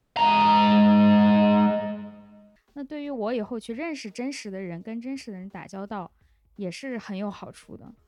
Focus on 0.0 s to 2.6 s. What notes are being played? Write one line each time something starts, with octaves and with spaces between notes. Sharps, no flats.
G#3 A#5